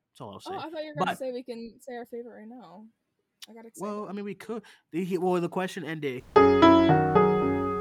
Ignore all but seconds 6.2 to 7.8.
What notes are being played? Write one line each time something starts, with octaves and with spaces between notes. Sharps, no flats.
F#2 G#4
F#2 E4
D#3 F#4
F#3 G#4
F#2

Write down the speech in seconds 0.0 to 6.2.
That's all I'll oh, say. Oh, I thought you were gonna say we can say our favorite right now. I got excited. Well, I mean, we could. the- He, well, the question ended.